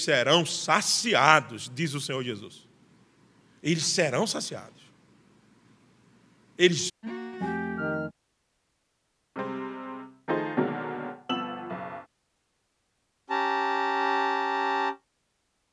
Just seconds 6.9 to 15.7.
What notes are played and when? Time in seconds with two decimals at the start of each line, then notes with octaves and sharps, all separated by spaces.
7.03 A#3 F#4
7.40 F2 A3 G4 G#5
7.78 D#3 F6
9.36 C3 G3 G#3 C4
10.28 D#3 F3 A3 D#4 G#4 C5
10.57 B2 D3 D#3 F#3 G#3 A#3
11.29 G1 F3 B3 E6 E7 F#7
11.70 F#1 B1
13.30 C#4 G4 A5 A#5